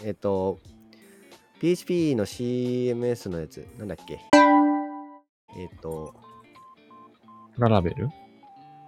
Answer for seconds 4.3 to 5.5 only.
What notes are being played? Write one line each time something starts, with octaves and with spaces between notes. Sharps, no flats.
D4 G5 B5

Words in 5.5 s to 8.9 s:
えっと、ララベル？